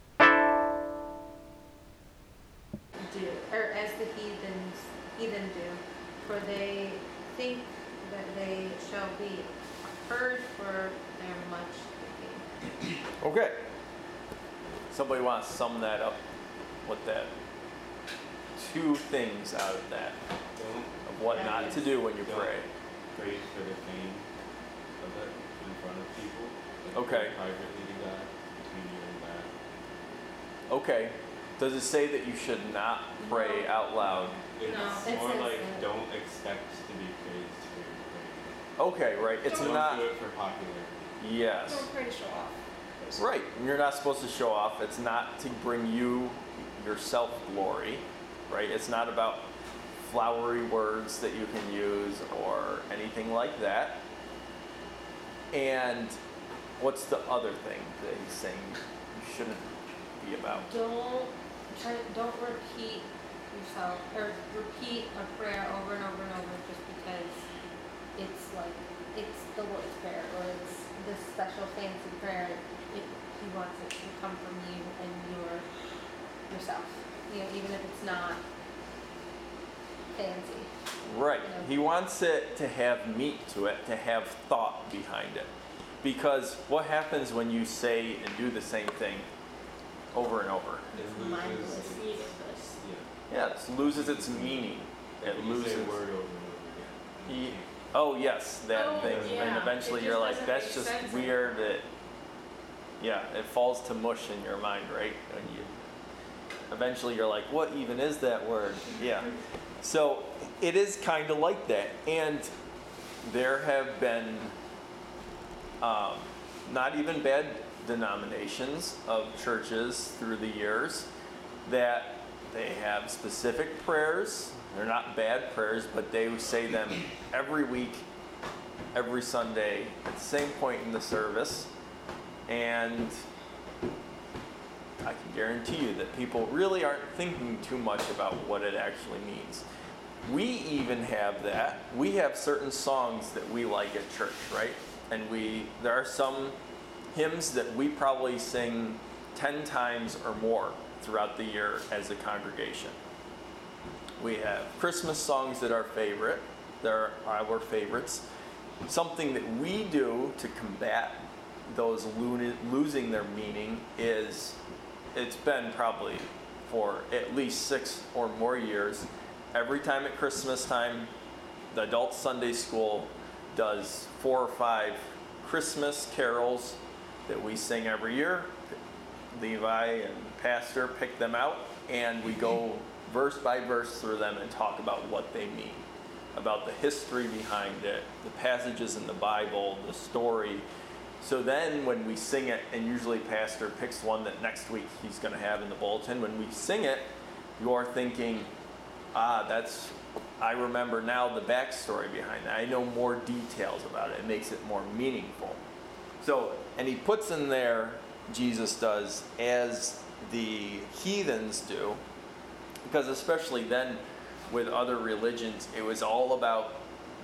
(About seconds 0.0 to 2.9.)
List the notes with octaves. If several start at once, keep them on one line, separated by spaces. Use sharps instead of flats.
D4 E4 A4 C5 D5 E5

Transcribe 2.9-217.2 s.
do, or as the heathens heathen do, for they think that they shall be heard for their much speaking. Okay. Somebody want to sum that up? What that? Two things out of that Don't of what not to do when you pray. pray for the fame of it in front of people. Like, Okay. Privately do that between you and God. Okay. Does it say that you should not pray out loud? It's No. More says like that. don't expect to be praised for your praying. Okay, right. It's don't not. do it for popularity. Yes. Don't pray to show off. Right. You're not supposed to show off. It's not to bring you your self glory, right? It's not about flowery words that you can use or anything like that. And what's the other thing that he's saying you shouldn't be about? Don't try. Don't repeat yourself or repeat a prayer over and over and over just because it's like it's the Lord's prayer or it's this special fancy prayer. It, he wants it to come from you and your yourself. You know, even if it's not fancy. Right. He wants it to have meat to it, to have thought behind it. Because what happens when you say and do the same thing over and over? It loses its- Meaningless. Yeah. Yeah, it loses its meaning. It Like, you loses. say word over and over again. and you Ye- can't- Oh yes, that Oh, thing, and eventually you're like, that's just sense weird. It, yeah, it falls to mush in your mind, right? And you, eventually you're like, what even is that word? Yeah. So it is kind of like that, and there have been um, not even bad denominations of churches through the years that they have specific prayers. They're not bad prayers, but they say them every week, every Sunday, at the same point in the service. And I can guarantee you that people really aren't thinking too much about what it actually means. We even have that. We have certain songs that we like at church, right? And we there are some hymns that we probably sing 10 times or more throughout the year as a congregation. We have Christmas songs that are favorite, they're our favorites. Something that we do to combat those lo- losing their meaning is it's been probably for at least six or more years. Every time at Christmas time, the adult Sunday school does four or five Christmas carols that we sing every year. Levi and Pastor pick them out, and we go verse by verse through them and talk about what they mean, about the history behind it, the passages in the Bible, the story. So then, when we sing it, and usually Pastor picks one that next week he's going to have in the bulletin, when we sing it, you're thinking, ah, that's, I remember now the backstory behind that. I know more details about it. It makes it more meaningful. So, and he puts in there, Jesus does, as the heathens do, because especially then with other religions, it was all about,